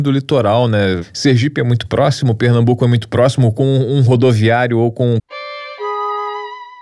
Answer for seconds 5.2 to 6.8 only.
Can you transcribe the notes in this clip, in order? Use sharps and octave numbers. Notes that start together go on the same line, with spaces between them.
C5 D5
G#4 B5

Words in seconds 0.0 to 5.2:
do litoral, né? Sergipe Sergipe é muito próximo, Pernambuco é muito próximo, com um rodoviário ou com um